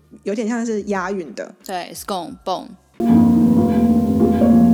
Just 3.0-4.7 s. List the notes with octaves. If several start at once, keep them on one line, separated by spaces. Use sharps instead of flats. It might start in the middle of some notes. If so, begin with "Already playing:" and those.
Already playing: A#3 F4
F2
D#4
D#3
D#4
F1
F1 F4
D#2
D#3
F1
G#3 F4
A#2
C#5
F3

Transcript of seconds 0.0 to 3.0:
有点像是押韵的。对，scone bone。